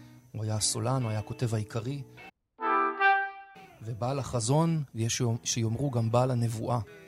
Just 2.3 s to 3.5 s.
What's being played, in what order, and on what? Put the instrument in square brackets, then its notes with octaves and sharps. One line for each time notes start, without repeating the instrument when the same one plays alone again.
[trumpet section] B3 E4 G4 A4
G4